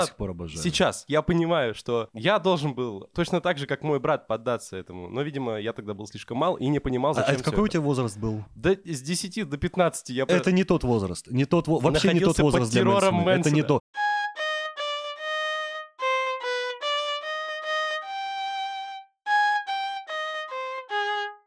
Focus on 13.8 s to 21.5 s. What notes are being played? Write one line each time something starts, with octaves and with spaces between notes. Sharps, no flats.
G#5
D#5
D5
D#5
C5
B4
D5
D#5
D#5
G5
G#5
G5
D#5
C5
G#4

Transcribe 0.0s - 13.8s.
до сих пор обожаю. Сейчас я понимаю, что я должен был точно так же, как мой брат, поддаться этому. Но, видимо, я тогда был слишком мал и не понимал, А зачем это всё какой у это. тебя возраст был? Да с 10 до 15 я... Это не тот возраст, не тот во- вообще не тот возраст для террором Мэнсона. Это не Мэнсона.